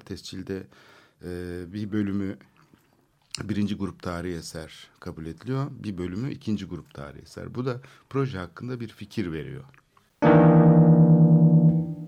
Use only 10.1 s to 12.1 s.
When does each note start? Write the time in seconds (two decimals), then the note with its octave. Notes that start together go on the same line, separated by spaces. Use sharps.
10.22 D#3 E3 A#3 D4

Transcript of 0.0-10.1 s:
Tescilde e, bir bölümü birinci grup tarihi eser kabul ediliyor. Bir bölümü ikinci grup tarihi eser. Bu da proje hakkında bir fikir veriyor.